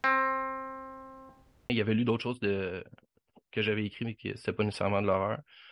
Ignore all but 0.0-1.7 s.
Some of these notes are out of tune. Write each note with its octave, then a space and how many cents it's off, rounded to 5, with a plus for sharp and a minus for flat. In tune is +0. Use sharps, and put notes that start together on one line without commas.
C4 +20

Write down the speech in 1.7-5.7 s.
Il avait lu d'autres choses de que j'avais écrit, mais que c'était pas nécessairement de l'horreur.